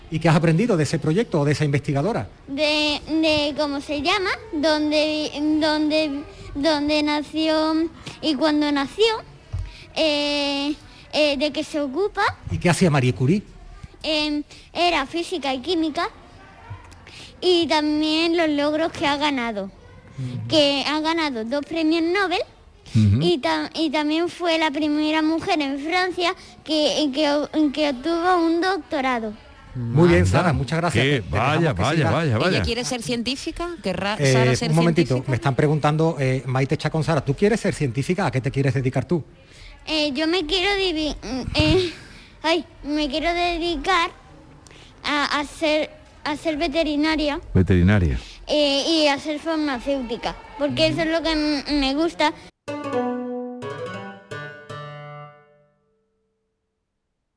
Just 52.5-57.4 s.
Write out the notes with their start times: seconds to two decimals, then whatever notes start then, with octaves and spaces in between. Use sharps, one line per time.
52.68 D4
52.84 C#4
52.93 B3
53.62 C#3
53.70 D3
53.78 E3
53.86 F#3
53.94 G3
54.31 D3
54.70 D3